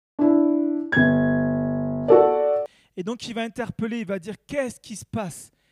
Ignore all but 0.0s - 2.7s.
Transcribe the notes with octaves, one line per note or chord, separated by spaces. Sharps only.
D4 E4
G1 G#6
F#4 A4 D5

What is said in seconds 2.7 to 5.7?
Et donc il va interpeller, il va dire, qu'est-ce qui se passe?